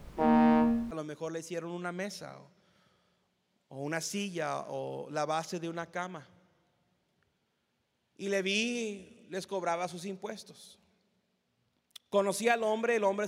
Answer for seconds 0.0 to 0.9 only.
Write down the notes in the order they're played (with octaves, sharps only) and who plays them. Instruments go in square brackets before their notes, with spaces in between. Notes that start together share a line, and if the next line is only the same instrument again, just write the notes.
[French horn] D#3 [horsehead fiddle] A#3